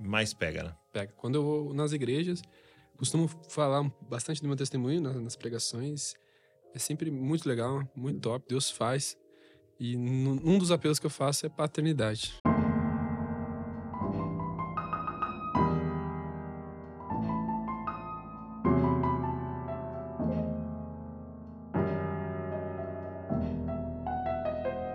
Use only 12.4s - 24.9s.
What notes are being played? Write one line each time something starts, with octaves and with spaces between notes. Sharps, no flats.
F#1 E2 D#3 A3 C6
B5
A1 G2 E3 G3 C6
C6
B5
C6
D#6
D#6
D#6
D#6
E2 D#3 G3 B5
B5
A1 A2 E3 A5
B5
A5
C6
D#6
E2 C3 F#3 C6
B5
B5
A5
E5
E5
E2 D#3 A3 D#5
C5
D#5
F#2 D#3 G3
D#5
E5
D#5
E1 D#2 D#3 G3 E5
E5
F#5
E5
D#5
C5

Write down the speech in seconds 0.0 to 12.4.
mais pega, né? Pega. Quando eu vou nas igrejas, costumo falar bastante do meu testemunho na- nas pregações. É sempre muito legal, muito top. Deus faz. E um dos apelos que eu faço é paternidade.